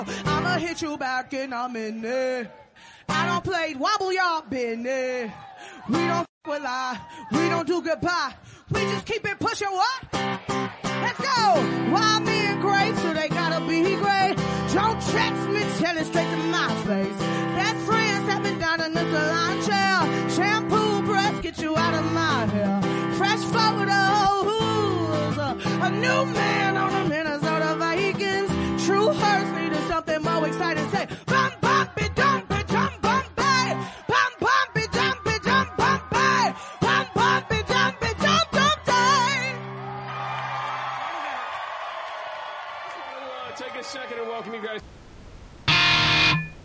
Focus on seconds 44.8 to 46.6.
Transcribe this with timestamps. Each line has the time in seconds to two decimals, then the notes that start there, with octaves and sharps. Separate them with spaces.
45.68 D#3 F4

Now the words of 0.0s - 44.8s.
I'ma hit you back and I'm in there. I don't play wobble, y'all there. We don't with lie, we don't do goodbye. We just keep it pushing what? Let's go. Why and great, so they gotta be great. Don't text me, tell it straight to my face. Best friends have been down in the salon chair. Shampoo brush, get you out of my hair. Fresh photos, a new man on the Minnesota Vikings. True hurts needed something more exciting. Say, bum bum